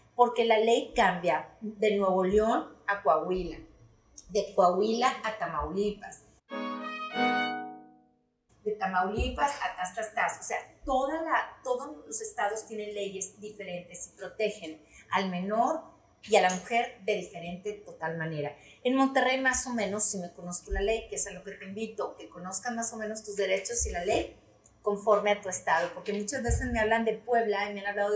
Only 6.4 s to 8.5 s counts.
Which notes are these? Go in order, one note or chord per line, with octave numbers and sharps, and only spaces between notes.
G#3 B3 D#4 C#5
D#5
D#3 G#3 B3 D#4 F#5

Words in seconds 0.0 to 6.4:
porque la ley cambia de Nuevo León a Coahuila, de Coahuila a Tamaulipas,